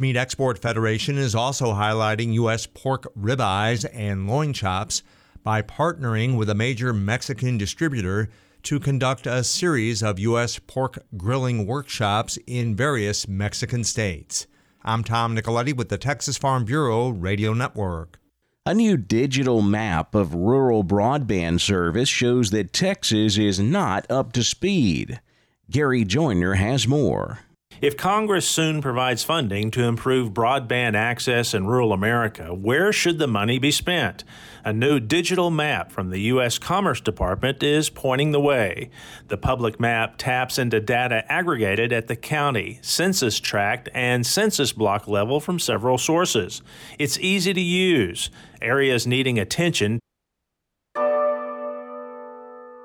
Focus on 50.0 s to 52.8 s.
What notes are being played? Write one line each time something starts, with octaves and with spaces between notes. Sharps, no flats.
B3 A4 D5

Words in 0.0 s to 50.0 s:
Meat Export Federation is also highlighting U.S. pork ribeyes and loin chops by partnering with a major Mexican distributor to conduct a series of U.S. pork grilling workshops in various Mexican states. I'm Tom Nicoletti with the Texas Farm Bureau Radio Network. A new digital map of rural broadband service shows that Texas is not up to speed. Gary Joiner has more. If Congress soon provides funding to improve broadband access in rural America, where should the money be spent? A new digital map from the U.S. Commerce Department is pointing the way. The public map taps into data aggregated at the county, census tract, and census block level from several sources. It's easy to use. Areas needing attention